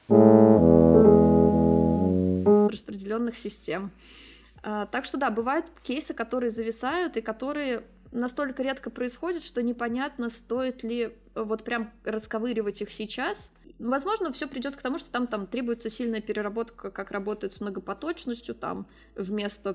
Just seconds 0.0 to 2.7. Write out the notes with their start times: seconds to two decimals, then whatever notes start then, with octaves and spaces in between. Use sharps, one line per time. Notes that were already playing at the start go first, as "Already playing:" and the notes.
0.10 A2 G#3
0.58 E2
0.94 A3
1.04 E2 G#3
1.51 E2
1.98 F#2
2.46 G#3